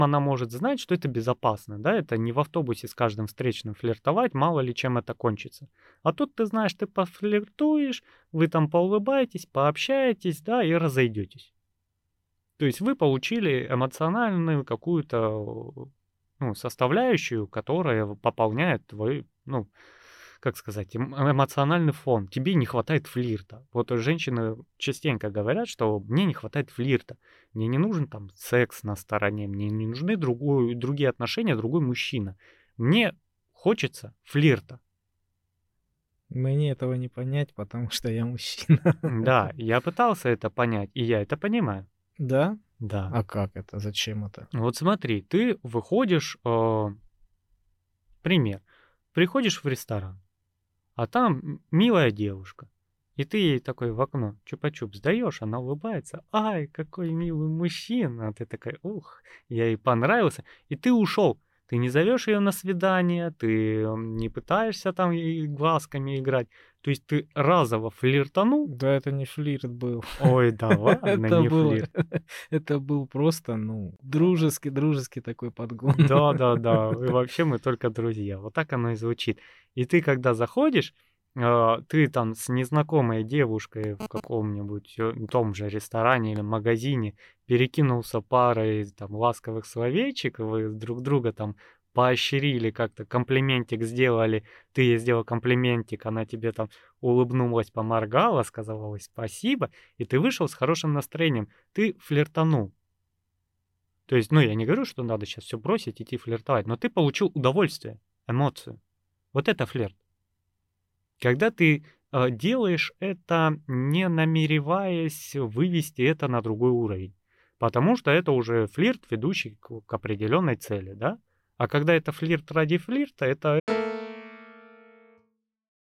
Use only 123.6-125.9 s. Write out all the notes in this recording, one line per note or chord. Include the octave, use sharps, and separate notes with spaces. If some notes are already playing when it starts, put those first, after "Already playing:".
A3 A#3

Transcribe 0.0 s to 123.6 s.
она может знать, что это безопасно, да, это не в автобусе с каждым встречным флиртовать, мало ли чем это кончится. А тут ты знаешь, ты пофлиртуешь, вы там поулыбаетесь, пообщаетесь, да, и разойдетесь. То есть вы получили эмоциональную какую-то ну, составляющую, которая пополняет твой, ну, как сказать, эмоциональный фон. Тебе не хватает флирта. Вот женщины частенько говорят, что мне не хватает флирта. Мне не нужен там секс на стороне, мне не нужны другую, другие отношения, другой мужчина. Мне хочется флирта. Мне этого не понять, потому что я мужчина. Да, я пытался это понять, и я это понимаю. Да? Да. А как это? Зачем это? Вот смотри, ты выходишь, э, пример, приходишь в ресторан, а там милая девушка. И ты ей такой в окно чупа-чуп сдаешь, она улыбается. Ай, какой милый мужчина. А ты такой, ух, я ей понравился. И ты ушел. Ты не зовешь ее на свидание, ты не пытаешься там ей глазками играть. То есть ты разово флиртанул. Да, это не флирт был. Ой, да ладно, это не был, флирт. Это был просто, ну, дружеский, дружеский такой подгон. Да, да, да. И вообще мы только друзья. Вот так оно и звучит. И ты, когда заходишь, а, ты там с незнакомой девушкой в каком-нибудь э, том же ресторане или магазине перекинулся парой там ласковых словечек, вы друг друга там поощрили, как-то комплиментик сделали, ты ей сделал комплиментик, она тебе там улыбнулась, поморгала, сказала ой, спасибо, и ты вышел с хорошим настроением, ты флиртанул. То есть, ну, я не говорю, что надо сейчас все бросить, идти флиртовать, но ты получил удовольствие, эмоцию. Вот это флирт. Когда ты э, делаешь это не намереваясь вывести это на другой уровень. Потому что это уже флирт, ведущий к, к определенной цели, да? А когда это флирт ради флирта, это